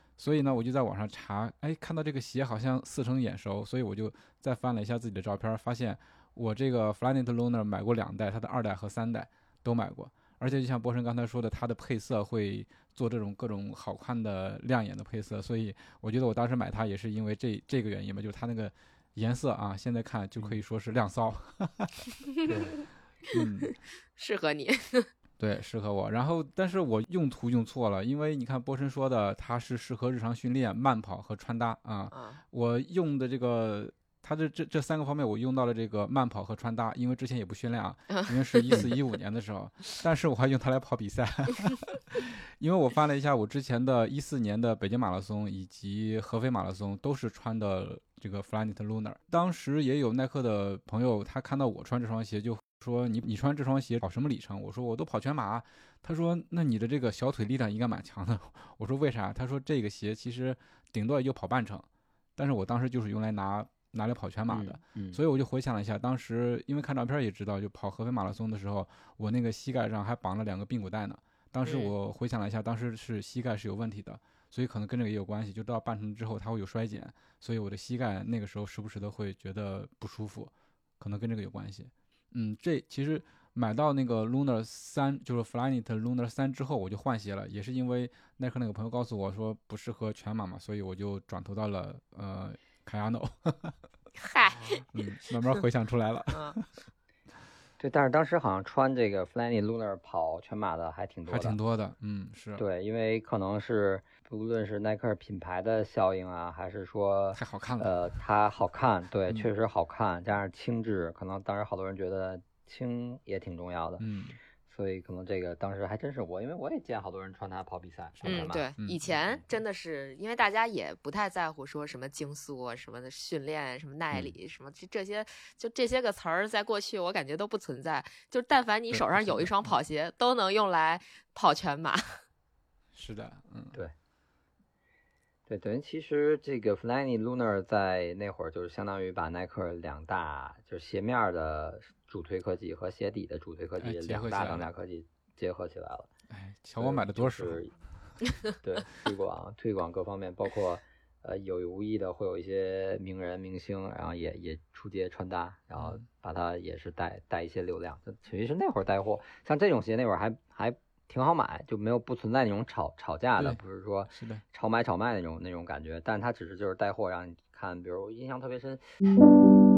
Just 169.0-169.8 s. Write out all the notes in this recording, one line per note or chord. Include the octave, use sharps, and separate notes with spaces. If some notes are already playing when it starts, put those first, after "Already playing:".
Already playing: G3
B3 D4
G3